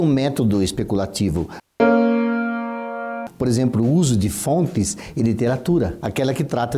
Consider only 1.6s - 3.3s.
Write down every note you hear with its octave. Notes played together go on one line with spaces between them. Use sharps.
A#3 C#4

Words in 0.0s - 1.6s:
método especulativo.